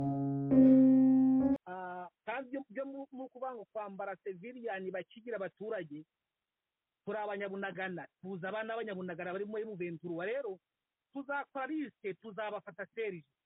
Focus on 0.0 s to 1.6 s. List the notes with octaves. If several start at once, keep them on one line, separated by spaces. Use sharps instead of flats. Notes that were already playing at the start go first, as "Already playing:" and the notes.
Already playing: C#3
C4
C#4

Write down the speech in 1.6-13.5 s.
kandi ibyo- byo mu- ngo kwambara seviriyani bakigira abaturage turi abanyabunagana tuzi abana b'abanyabunagana bari muri muventurwa rero tuzakora lisite tuzabafata serije.